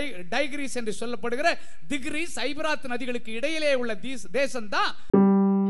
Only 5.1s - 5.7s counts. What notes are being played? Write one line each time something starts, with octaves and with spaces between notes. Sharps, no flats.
G3